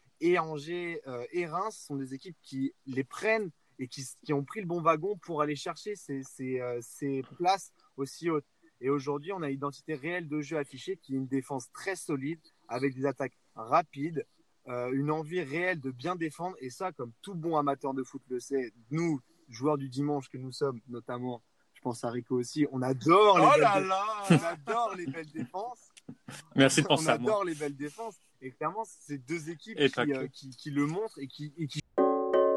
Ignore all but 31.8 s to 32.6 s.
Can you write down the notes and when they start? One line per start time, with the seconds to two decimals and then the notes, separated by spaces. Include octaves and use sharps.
31.98 C#4 F#4 A4 C#5 D5
32.33 F#4 A4 C#5 D#5